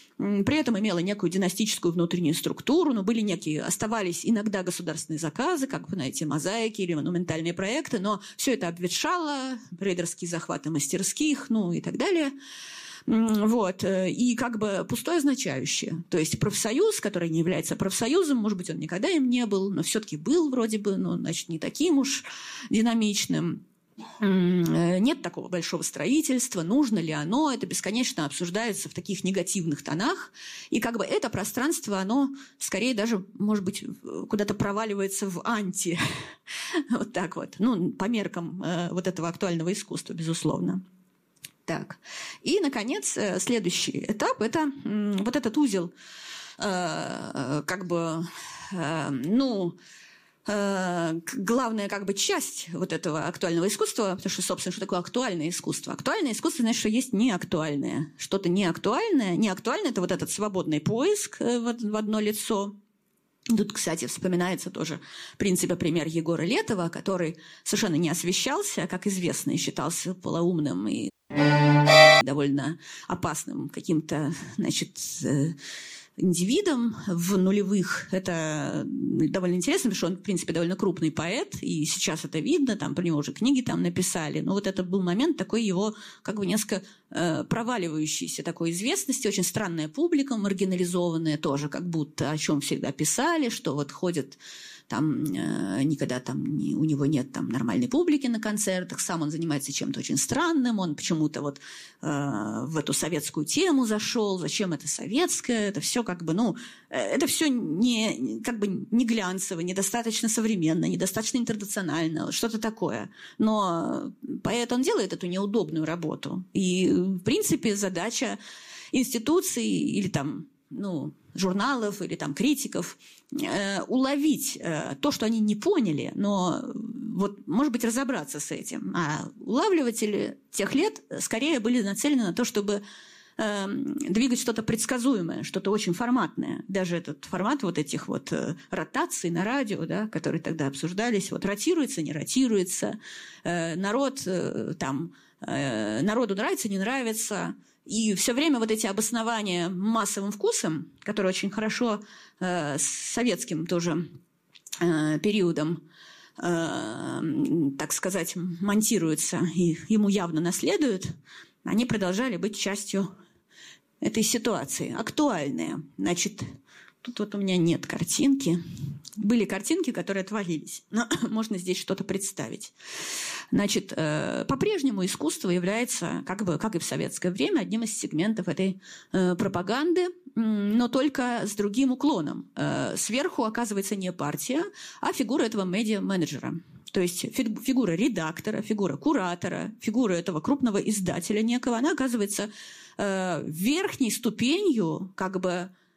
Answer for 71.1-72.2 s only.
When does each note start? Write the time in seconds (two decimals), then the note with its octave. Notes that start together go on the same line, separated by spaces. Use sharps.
71.33 D3 D4
71.85 D#5 E5 G5 C#6 D6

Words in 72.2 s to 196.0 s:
довольно опасным каким-то, значит, э, индивидом в нулевых. Это довольно интересно, потому что он, в принципе, довольно крупный поэт, и сейчас это видно, там про него уже книги там написали. Но вот это был момент такой его как бы несколько э, проваливающейся такой известности, очень странная публика, маргинализованная тоже, как будто о чем всегда писали, что вот ходят там э, никогда там не, у него нет там нормальной публики на концертах, сам он занимается чем-то очень странным, он почему-то вот э, в эту советскую тему зашел, зачем это советское, это все как бы, ну, э, это все не, как бы не глянцево, недостаточно современно, недостаточно интернационально, что-то такое. Но поэт, он делает эту неудобную работу. И, в принципе, задача институций или там, ну, журналов или там критиков уловить э, то, что они не поняли, но вот, может быть, разобраться с этим. А улавливатели тех лет скорее были нацелены на то, чтобы э, двигать что-то предсказуемое, что-то очень форматное. Даже этот формат вот этих вот э, ротаций на радио, да, которые тогда обсуждались, вот ротируется, не ротируется, э, народ э, там, э, народу нравится, не нравится, и все время вот эти обоснования массовым вкусом, которые очень хорошо э, с советским тоже э, периодом, э, так сказать, монтируются и ему явно наследуют, они продолжали быть частью этой ситуации, актуальные. Значит, тут вот у меня нет картинки. Были картинки, которые отвалились, но можно здесь что-то представить. Значит, э, по-прежнему искусство является, как бы, как и в советское время, одним из сегментов этой э, пропаганды, но только с другим уклоном. Э, сверху оказывается не партия, а фигура этого медиа-менеджера. То есть фигура редактора, фигура куратора, фигура этого крупного издателя некого, она оказывается верхней ступенью как бы